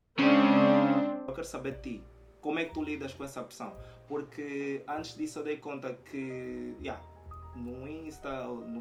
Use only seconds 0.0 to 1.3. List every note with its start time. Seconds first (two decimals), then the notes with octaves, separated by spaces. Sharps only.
0.19 C#3 G#3 C4 D4